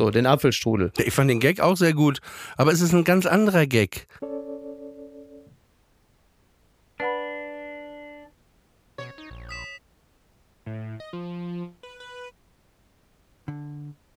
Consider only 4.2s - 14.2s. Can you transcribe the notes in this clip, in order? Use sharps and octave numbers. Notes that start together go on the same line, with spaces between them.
C#4 A4 C#5 D5
D4 B4 F#5 B5
B2 C#5
D#4
A#1
D#6 B6 E7
A2
D#5
F3
B4
B4
D3